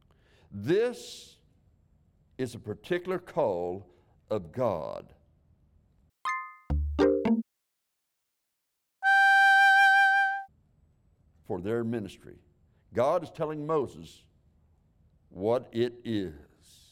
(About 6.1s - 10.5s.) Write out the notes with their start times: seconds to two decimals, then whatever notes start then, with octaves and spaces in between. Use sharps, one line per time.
6.25 C6 D#6 A6 C7
6.70 D2
6.99 D4 G4 A#4 C5
7.25 A3 A#3
9.05 G5